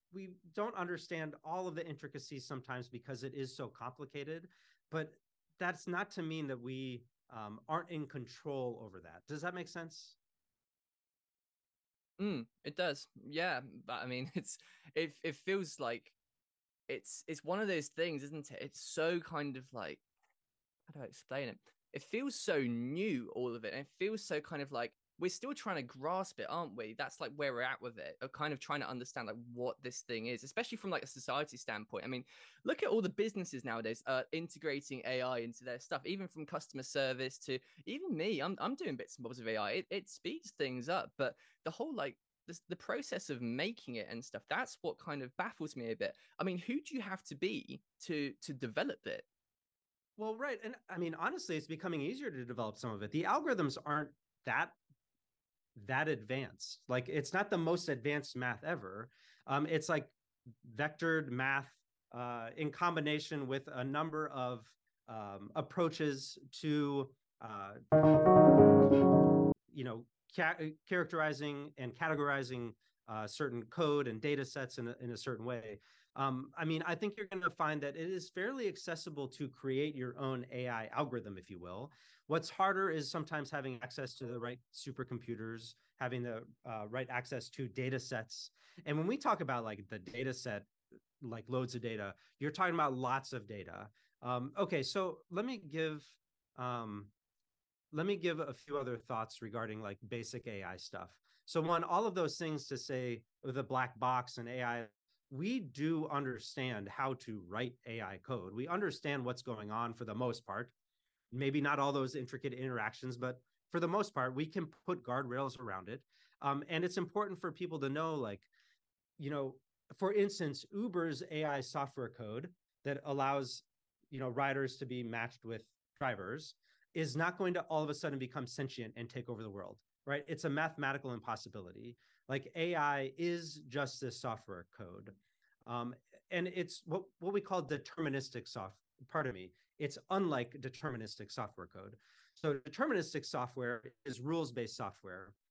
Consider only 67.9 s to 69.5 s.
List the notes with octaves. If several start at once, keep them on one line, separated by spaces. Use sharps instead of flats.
D#3 D#4
D#3 D#4
D#3 D#4
F#3 F#4
D#3 D#4
C#3 C#4
G#2 G#3
C#3 C#4
C#3 C#4
F#3 F#4
D#3 D#4